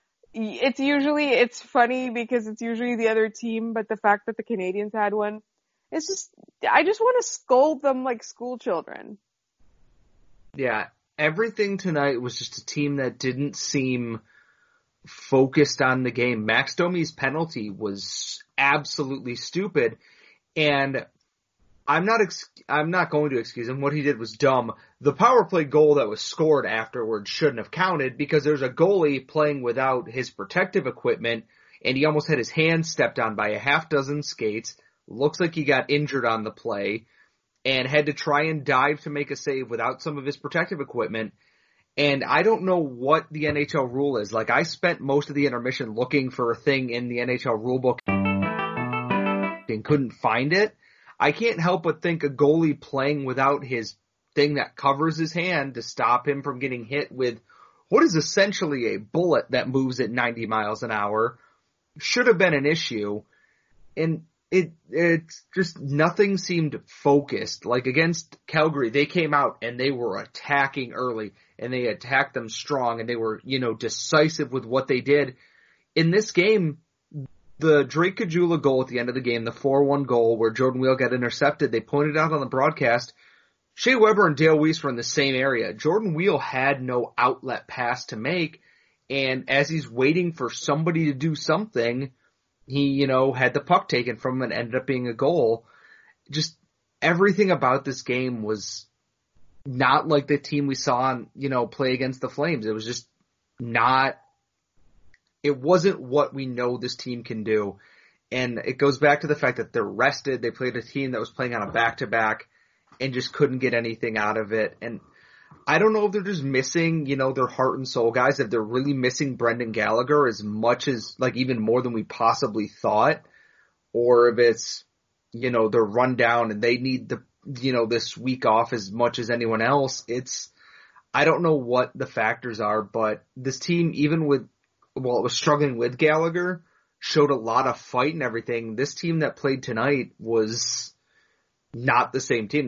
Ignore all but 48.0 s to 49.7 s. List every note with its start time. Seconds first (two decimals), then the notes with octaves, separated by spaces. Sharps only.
48.08 G2 G4
48.25 A4
48.42 E3 E4
48.45 A3
48.59 G4
48.77 B2 A4
48.93 A4
49.10 G3 B3 D4 B4
49.26 A4
49.43 E4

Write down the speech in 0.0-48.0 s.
it's usually, it's funny because it's usually the other team, but the fact that the Canadiens had one, it's just, I just want to scold them like school children. Yeah. Everything tonight was just a team that didn't seem focused on the game. Max Domi's penalty was absolutely stupid. And I'm not ex- I'm not going to excuse him. What he did was dumb. The power play goal that was scored afterwards shouldn't have counted because there's a goalie playing without his protective equipment and he almost had his hand stepped on by a half dozen skates. Looks like he got injured on the play and had to try and dive to make a save without some of his protective equipment. And I don't know what the NHL rule is. Like I spent most of the intermission looking for a thing in the NHL rulebook